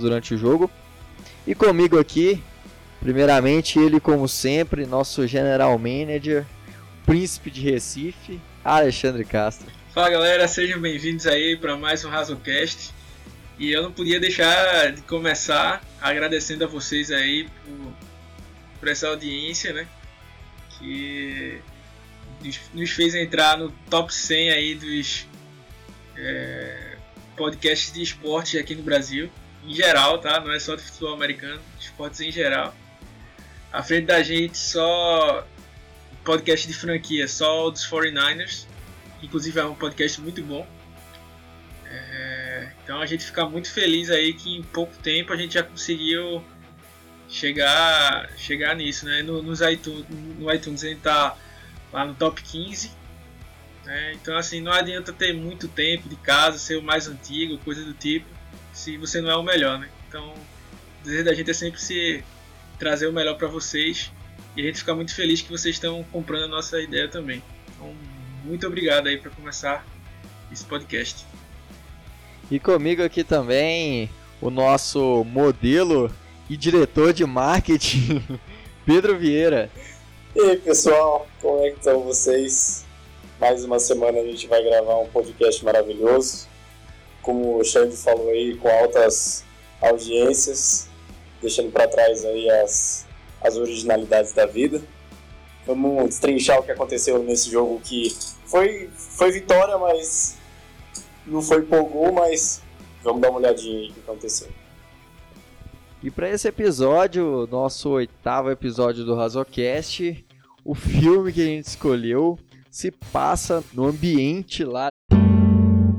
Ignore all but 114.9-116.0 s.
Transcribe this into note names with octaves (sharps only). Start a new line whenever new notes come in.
F#2 G3 A3